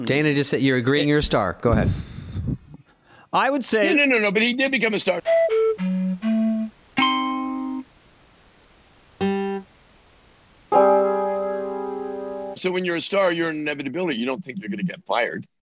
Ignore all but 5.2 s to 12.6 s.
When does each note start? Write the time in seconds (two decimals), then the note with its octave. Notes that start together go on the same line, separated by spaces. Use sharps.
5.26 E5
5.50 A4
5.79 F#3
6.22 A3
6.98 C4 D#4 C6
9.21 G3
10.72 G3 C4 G#4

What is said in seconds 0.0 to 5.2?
Dana just said you're agreeing you're a star. Go ahead. I would say No, no, no, no. But he did become a star.